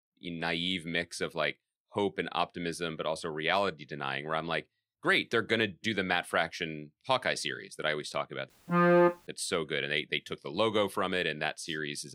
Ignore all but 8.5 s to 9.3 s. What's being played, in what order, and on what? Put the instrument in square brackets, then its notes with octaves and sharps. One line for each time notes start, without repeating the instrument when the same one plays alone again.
[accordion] F3